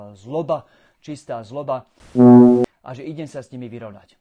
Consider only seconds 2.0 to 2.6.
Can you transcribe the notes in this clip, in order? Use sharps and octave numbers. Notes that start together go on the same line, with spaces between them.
B2